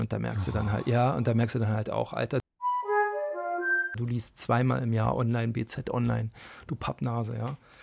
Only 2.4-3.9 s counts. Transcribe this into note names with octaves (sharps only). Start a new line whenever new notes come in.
B5
G#4
D5
F4
G6